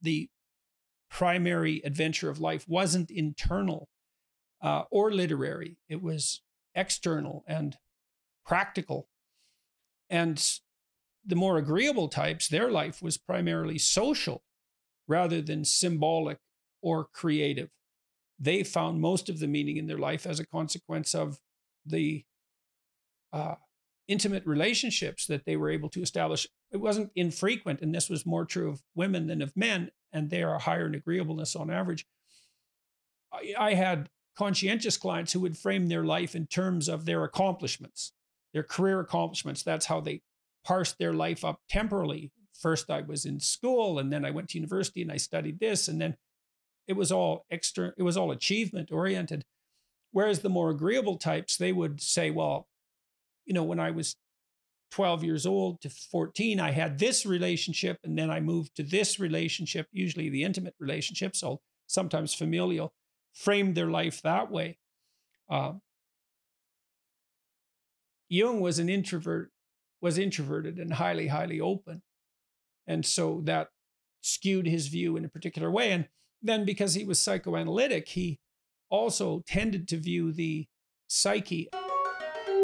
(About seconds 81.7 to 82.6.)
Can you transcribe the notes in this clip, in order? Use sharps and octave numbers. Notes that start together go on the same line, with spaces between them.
F#4
C#5
F#5
D#4
A4
G4